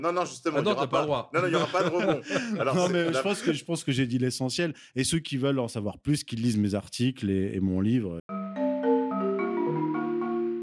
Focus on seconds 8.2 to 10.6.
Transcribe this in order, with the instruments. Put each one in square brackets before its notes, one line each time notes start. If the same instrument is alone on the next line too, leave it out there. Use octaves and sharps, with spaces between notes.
[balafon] G3
C4 D5
C4 A#4
G3
G4
A#3 F4
D4
D#3
D#4
A#3 F4
A#3 F4